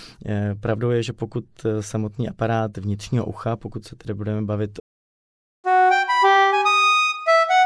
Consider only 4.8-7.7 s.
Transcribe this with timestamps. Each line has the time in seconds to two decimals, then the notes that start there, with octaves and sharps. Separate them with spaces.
5.66 F#4
5.90 G5
6.09 B5
6.23 G4
6.53 G#5
6.65 D#6
7.27 E5
7.50 F#5